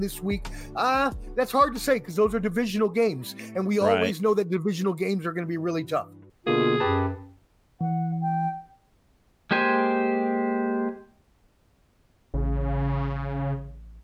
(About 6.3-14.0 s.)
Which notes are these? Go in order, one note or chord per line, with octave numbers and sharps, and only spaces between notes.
B2 D3 A#3 F4 G#4
F#2 G4 B4 A5
E3 F#5
G5
G#3 A#3 G4 C5 G#5
A1 C#3